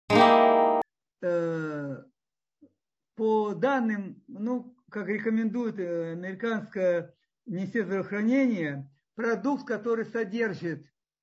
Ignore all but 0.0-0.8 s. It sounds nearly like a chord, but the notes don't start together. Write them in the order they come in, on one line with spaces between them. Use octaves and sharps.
G#3 D#4 A#3 G4 E4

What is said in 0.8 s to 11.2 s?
э, по данным, ну, как рекомендует э, американское Министерство здравоохранения, продукт, который содержит